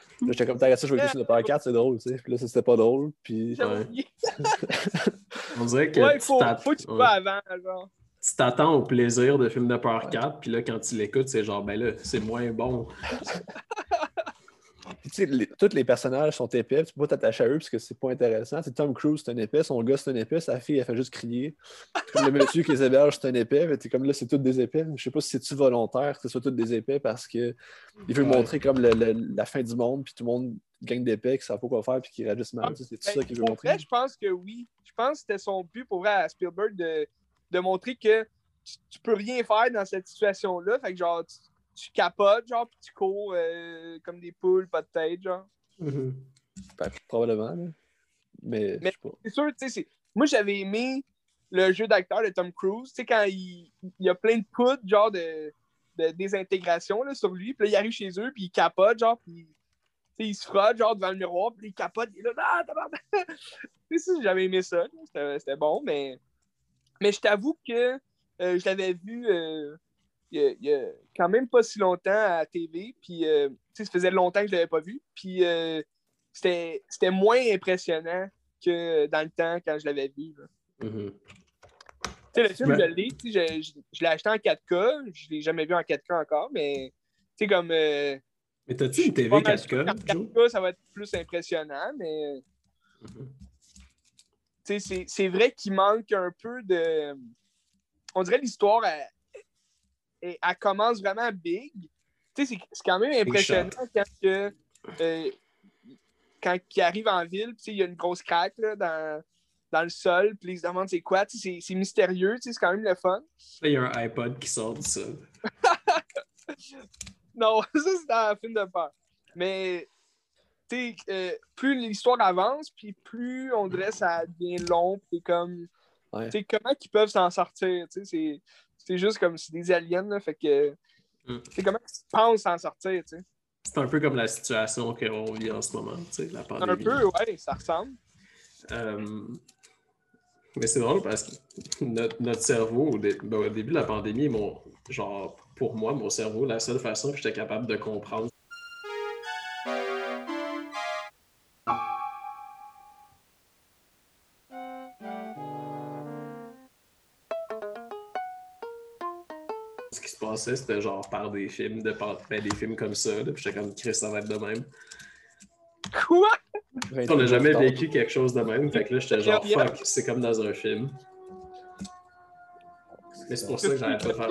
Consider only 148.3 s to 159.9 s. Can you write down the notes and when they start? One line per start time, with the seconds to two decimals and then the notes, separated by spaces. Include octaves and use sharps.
148.50 F6
148.84 G#4 A#4
149.22 F#5 A5 F#6 G#6
149.65 B3 G4 C#5 D#5 F5 G5
150.27 D4 E4 C6
150.71 D#5 F5 G#5 C6 D6 B6
151.67 G5 G#5 C#6 D6 E6
154.51 C4 F#5
155.01 G3 A3 G4 F#5
155.36 B2 D3 G#4
156.05 A#3 C4
157.31 E5
157.50 A3
157.62 G#3
157.75 A#3
157.91 G#4
158.15 F#5
158.62 A#4
159.01 F4
159.30 D#4
159.49 A4
159.78 B4